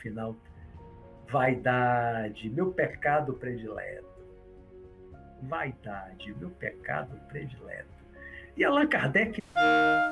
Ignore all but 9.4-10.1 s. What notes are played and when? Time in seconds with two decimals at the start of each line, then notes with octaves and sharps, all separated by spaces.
9.56 D#3 F5
9.79 D#4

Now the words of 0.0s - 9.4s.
final? Vaidade, meu pecado predileto. Vaidade, meu pecado predileto. E Allan Kardec,